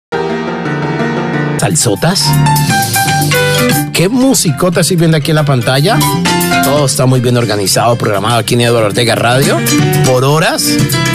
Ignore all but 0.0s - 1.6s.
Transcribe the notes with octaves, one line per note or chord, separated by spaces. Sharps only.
E2 G4 A#4
A#3
F3
D3
E2
A#3
F3
D3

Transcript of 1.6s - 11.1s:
salsotas. ¿Qué musicota estoy viendo aquí en la pantalla? Todo está muy bien organizado, programado aquí en Eduardo Ortega Radio. Por horas.